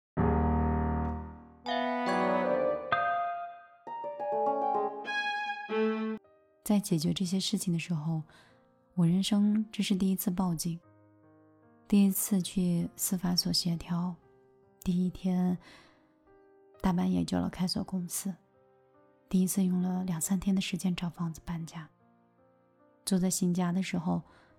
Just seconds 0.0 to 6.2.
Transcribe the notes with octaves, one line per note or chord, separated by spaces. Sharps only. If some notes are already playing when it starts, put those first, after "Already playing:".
D#1 D#2 G#4
B3 E5 F5 G#5
G#2 E3 F#3 D5 G5 C#6 G#6
D#2 D3 C5 D5
F5 D#6 G6
A#5
D5
G#5
A3
C#4
G5
G#3
G#5
A3